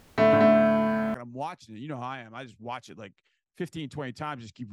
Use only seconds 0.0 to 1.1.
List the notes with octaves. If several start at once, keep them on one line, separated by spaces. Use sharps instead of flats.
A2 D3 A3
A2 D3
A3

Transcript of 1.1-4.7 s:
and I'm watching it. You know how I am. I just watch it like 15, 20 times, just keep